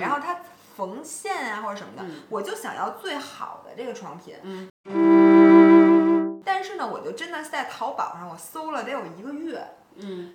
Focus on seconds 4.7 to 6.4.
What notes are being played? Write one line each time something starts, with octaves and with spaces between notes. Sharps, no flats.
G3 E4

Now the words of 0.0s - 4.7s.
然后它缝线啊或者什么的，嗯。我就想要最好的这个床品，嗯。